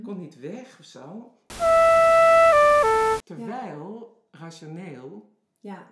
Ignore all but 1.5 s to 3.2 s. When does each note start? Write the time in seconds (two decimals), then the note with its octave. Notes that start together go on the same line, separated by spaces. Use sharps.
1.62 E5
2.52 D5
2.83 A4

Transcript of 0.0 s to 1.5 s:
kon niet weg of zo.